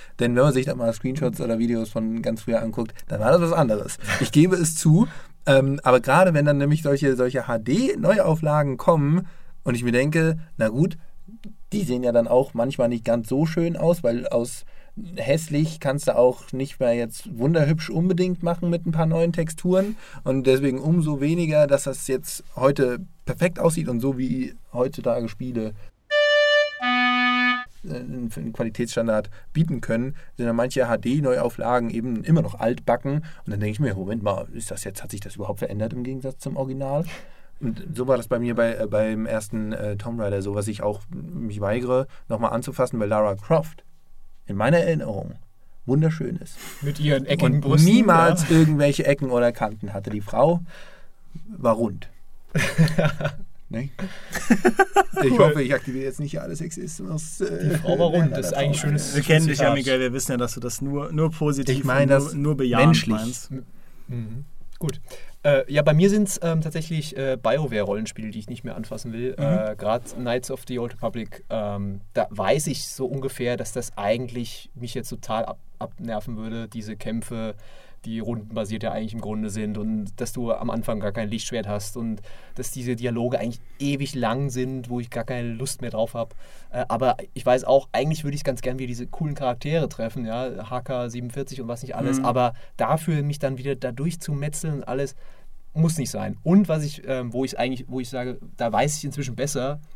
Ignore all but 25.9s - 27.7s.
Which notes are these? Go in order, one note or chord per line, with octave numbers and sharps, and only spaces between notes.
D5
B3